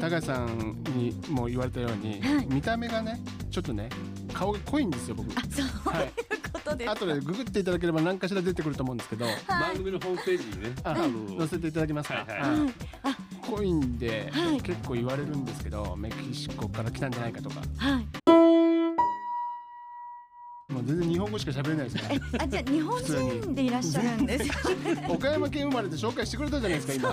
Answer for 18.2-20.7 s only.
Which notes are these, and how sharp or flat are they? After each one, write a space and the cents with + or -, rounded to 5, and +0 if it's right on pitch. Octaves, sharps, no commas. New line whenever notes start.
E4 +10
B5 -45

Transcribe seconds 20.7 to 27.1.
もう全然日本語しか喋れないですかえあじゃあ日本人でいらっしゃるんです？岡山県生まれで紹介してくれたじゃないですか、今。